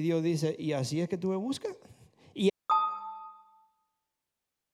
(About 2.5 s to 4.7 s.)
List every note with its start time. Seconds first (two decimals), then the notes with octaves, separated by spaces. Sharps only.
2.70 A5 D#6